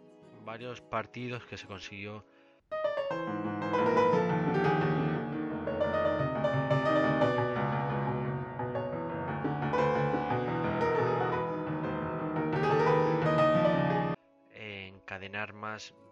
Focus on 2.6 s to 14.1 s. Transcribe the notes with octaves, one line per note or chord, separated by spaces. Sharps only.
D#5
D5
C#5
E3 C5
G#2
G#2
E3 C5
A#1 B4
A#4
A#1 B4
F3 A4
D#2
D3
G4
D#2 G#4
D#2
D3
D#2
D#3
F1
F1 C#5
F1 D5
D#5
D#3 D5
C3 D#5
D2
D5
C3
C3 D5
D#3 D#5
D5
D2
B2 D5
B2
C#2
C#2
C#2
B2
F#1
F#1
B2
B2 C#5
E2
F#1
D2
D3
D2
B4
D2 C5
D2
D3
B2
E2
E1
E1 A#4
B2 A4
G#4
E2
F#4
E1 B4
D#3
D#2
E1 C5
E1
D#3
D#2 A#4
D#2 G4
G#4
D#2 A4
A#4
D#2 B4
E3
D#2 D#5
D#2 D#5
F3
D5
C#3
G#4